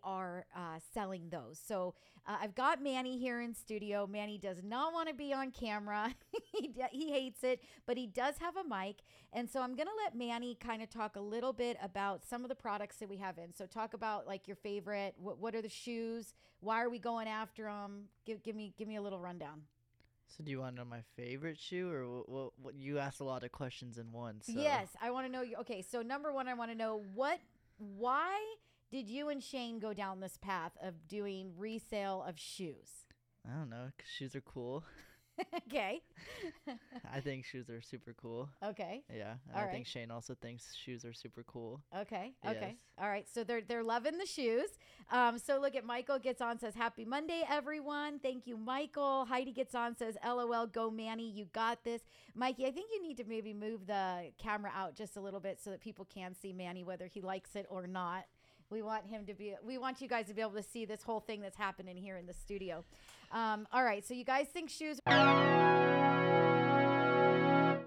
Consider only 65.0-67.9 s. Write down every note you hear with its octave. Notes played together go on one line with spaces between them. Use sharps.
B2 E3 C#4